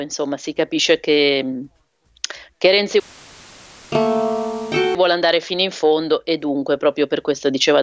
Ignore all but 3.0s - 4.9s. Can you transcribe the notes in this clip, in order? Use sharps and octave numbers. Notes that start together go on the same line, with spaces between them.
A3 A#3
F#4 A4 G5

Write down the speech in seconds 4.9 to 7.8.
vuole andare fino in fondo e dunque, proprio per questo diceva